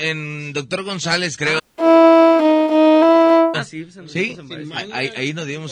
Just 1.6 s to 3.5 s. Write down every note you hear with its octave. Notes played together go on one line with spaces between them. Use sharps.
E4
D#4
D#4
E4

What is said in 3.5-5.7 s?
Ah, sí, pues, ¿Sí? Ahí, ahí- nos dimos.